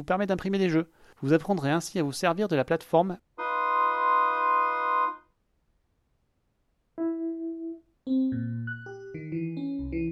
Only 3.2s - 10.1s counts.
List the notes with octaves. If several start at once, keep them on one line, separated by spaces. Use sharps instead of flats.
D#4 F4 B4 C6 D#6
E4
C4
A#2
F#6
G4
D#3
E3
C#4
C2
E3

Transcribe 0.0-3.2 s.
permet d'imprimer des jeux. Vous apprendrez ainsi à vous servir de la plateforme,